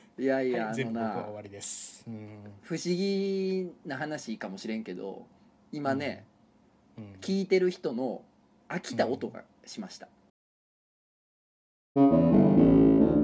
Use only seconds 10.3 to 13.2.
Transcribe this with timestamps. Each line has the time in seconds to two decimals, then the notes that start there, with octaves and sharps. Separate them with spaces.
11.96 C#3
12.11 E2
12.32 G1
12.57 A1
13.00 D2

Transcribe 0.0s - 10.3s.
いやいや、全部僕は終なわりです。うん、不思議な話かもしれんけど今ね、うん、聞いてる人の飽きた音がしました。